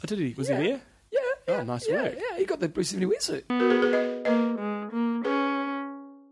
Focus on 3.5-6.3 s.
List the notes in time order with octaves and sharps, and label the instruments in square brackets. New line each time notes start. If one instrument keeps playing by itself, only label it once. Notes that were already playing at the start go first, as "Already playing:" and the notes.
Already playing: [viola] B3
[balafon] F#4 A#4
G#4 B4
G#4 B4
B4 D#5
[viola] A#3 [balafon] B4 D#5
[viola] G#3
A#3
[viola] C#4 [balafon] G#4 B4